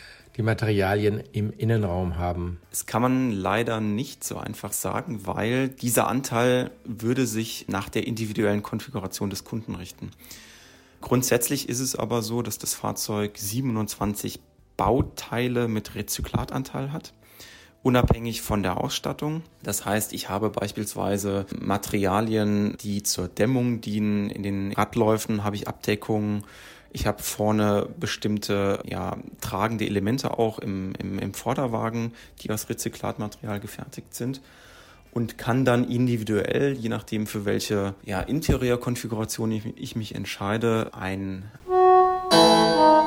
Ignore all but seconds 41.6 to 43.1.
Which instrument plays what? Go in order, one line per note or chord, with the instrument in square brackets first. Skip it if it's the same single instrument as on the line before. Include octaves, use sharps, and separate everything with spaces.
[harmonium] F#4
[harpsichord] E3 A3 E4
[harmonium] D#4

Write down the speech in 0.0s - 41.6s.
die Materialien im Innenraum haben? Das kann man leider nicht so einfach sagen, weil dieser Anteil würde sich nach der individuellen Konfiguration des Kunden richten. Grundsätzlich ist es aber so, dass das Fahrzeug 27 Bauteile mit Rezyklatanteil hat unabhängig von der Ausstattung. Das heißt, ich habe beispielsweise Materialien, die zur Dämmung dienen. In den Radläufen habe ich Abdeckungen. Ich habe vorne bestimmte ja, tragende Elemente auch im, im, im Vorderwagen, die aus Rezyklatmaterial gefertigt sind und kann dann individuell, je nachdem für welche ja, Interiorkonfiguration ich, ich mich entscheide, einen